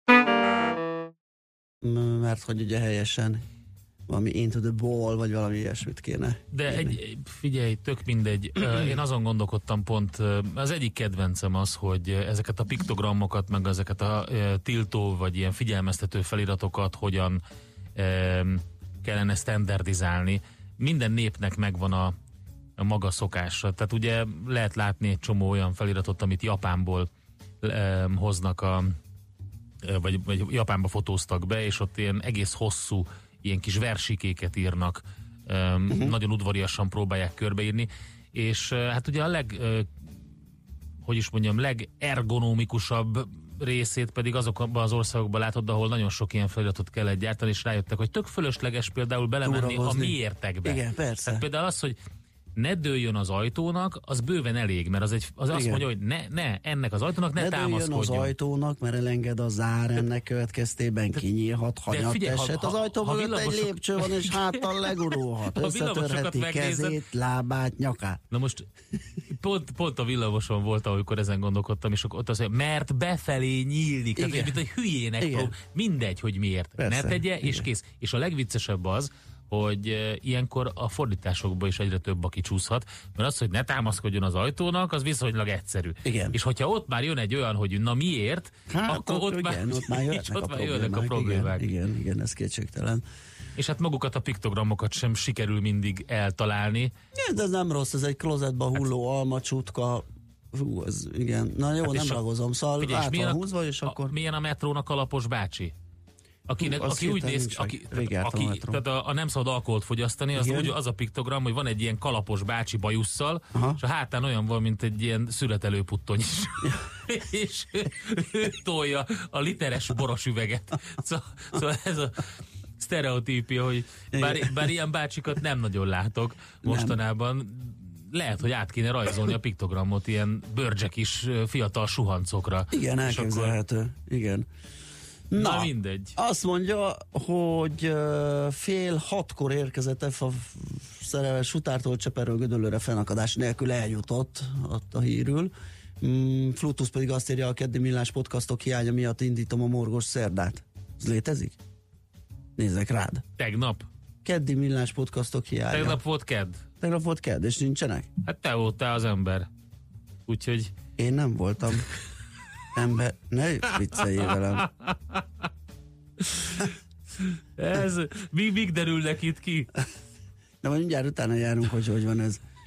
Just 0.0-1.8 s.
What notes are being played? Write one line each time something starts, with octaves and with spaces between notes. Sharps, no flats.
D3 B3
G3 A#3
G2
E3
E3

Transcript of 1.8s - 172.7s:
mert hogy ugye helyesen valami into the ball, vagy valami ilyesmit kéne. De írni. egy, figyelj, tök mindegy. Én azon gondolkodtam pont, az egyik kedvencem az, hogy ezeket a piktogramokat, meg ezeket a tiltó, vagy ilyen figyelmeztető feliratokat hogyan kellene standardizálni. Minden népnek megvan a, a maga szokása. Tehát ugye lehet látni egy csomó olyan feliratot, amit Japánból hoznak a vagy, vagy Japánba fotóztak be, és ott ilyen egész hosszú ilyen kis versikéket írnak, uh-huh. nagyon udvariasan próbálják körbeírni, és hát ugye a leg, hogy is mondjam, legergonomikusabb részét pedig azokban az országokban látod, ahol nagyon sok ilyen feliratot kellett gyártani, és rájöttek, hogy tök fölösleges például belemenni a Túrahozni. miértekbe. Igen, persze. Tehát például az, hogy ne dőljön az ajtónak, az bőven elég, mert az, egy, az azt mondja, hogy ne, ne, ennek az ajtónak ne, Ne dőljön az támaszkodjon. ajtónak, mert elenged a zár ennek következtében kinyílhat, hanyat figyelj, ha- ha- Az ajtó ha mögött egy villamosok- lépcső van, és háttal legurulhat. Összetörheti megnézed- kezét, lábát, nyakát. Na most pont, pont a villamoson volt, amikor ezen gondolkodtam, és ott az, hogy mert befelé nyílik. Tehát, mint egy hülyének prób- mindegy, hogy miért. Persze, ne tegye, és igen. kész. És a legviccesebb az, hogy e, ilyenkor a fordításokban is egyre több, aki csúszhat, mert az, hogy ne támaszkodjon az ajtónak, az viszonylag egyszerű. Igen. És hogyha ott már jön egy olyan, hogy na miért, Hát akkor ott, igen, már, ott már jöhetnek, ott a, már problémák. jönnek a problémák. Igen, igen, igen, ez kétségtelen. És hát magukat a piktogramokat sem sikerül mindig eltalálni. Ja, De ez nem rossz, ez egy klozetba hulló alma, csutka, Hú, ez igen. Na jó, Hát nem ragozom, szóval Figyelj, át van a- húzva, és a, akkor... Milyen a metrónak a lapos bácsi? Akinek, Hú, aki úgy néz aki, aki, tehát a, a nem szabad alkoholt fogyasztani, az úgy az a piktogram, hogy van egy ilyen kalapos bácsi bajusszal, Aha. és a hátán olyan van, mint egy ilyen születelő puttony is. és ő, tolja a literes boros üveget. Szóval, szóval ez a sztereotípia, hogy bár, bár ilyen bácsikat nem nagyon látok mostanában, lehet, hogy át kéne rajzolni a piktogramot ilyen bőrcsek is fiatal suhancokra. Igen, És akkor- elképzelhető. Igen. Na, mindegy. Azt mondja, hogy uh, fél hatkor érkezett F a szerelmes futártól Cseperről Gödöllőre fennakadás nélkül eljutott, ott a hírül. Mm, Flutus pedig azt írja, a keddi millás podcastok hiánya miatt indítom a morgos szerdát. Ez létezik? Nézzek rád. Tegnap. Keddi millás podcastok hiánya. Tegnap volt kedd. Tegnap volt kedd, és nincsenek? Hát te voltál az ember. Úgyhogy Én nem voltam ember, ne vicceljél velem. ez, míg, míg derülnek itt ki? De majd mindjárt utána járunk, hogy hogy van ez.